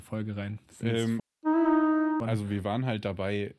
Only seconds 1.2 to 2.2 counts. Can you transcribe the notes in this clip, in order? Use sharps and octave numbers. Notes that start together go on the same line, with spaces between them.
D#4
E4
D#4